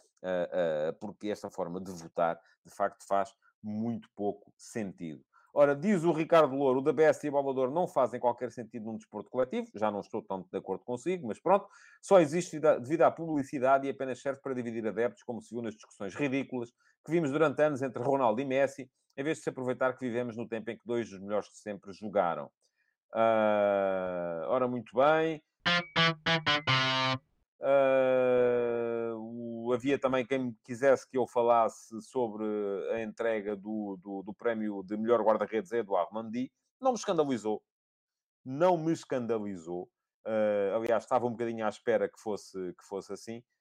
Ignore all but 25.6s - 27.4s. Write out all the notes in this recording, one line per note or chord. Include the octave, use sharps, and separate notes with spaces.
F3
E3
E3
D3
C3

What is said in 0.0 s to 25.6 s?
eh, eh, porque esta forma de votar, de facto, faz muito pouco sentido. Ora, diz o Ricardo Louro, o da Best e o Ballador não fazem qualquer sentido num desporto coletivo. Já não estou tanto de acordo consigo, mas pronto. Só existe devido à publicidade e apenas serve para dividir adeptos, como se viu nas discussões ridículas que vimos durante anos entre Ronaldo e Messi, em vez de se aproveitar que vivemos no tempo em que dois dos melhores de sempre jogaram. Uh, ora, muito bem.